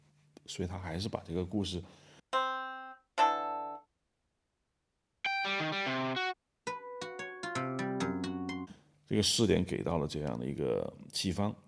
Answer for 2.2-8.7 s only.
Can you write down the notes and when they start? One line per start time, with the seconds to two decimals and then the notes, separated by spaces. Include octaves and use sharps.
2.33 C4
3.18 D3 E3 D4 A4
5.26 G5
5.44 G3
5.60 D#3
5.72 G3
5.86 C3
6.16 F#4
6.67 B4
7.01 F#4
7.19 C#5
7.43 F4
7.55 C3
7.79 G3
8.00 F#2
8.24 F#4
8.49 C6